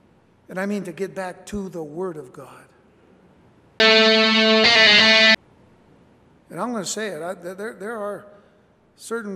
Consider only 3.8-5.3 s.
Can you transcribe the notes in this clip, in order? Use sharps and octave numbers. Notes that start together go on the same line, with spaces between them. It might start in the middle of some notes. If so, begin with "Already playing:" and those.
Already playing: A3
A#3
A3
G#3
A3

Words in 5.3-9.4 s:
And I'm going to say it I, there, there are certain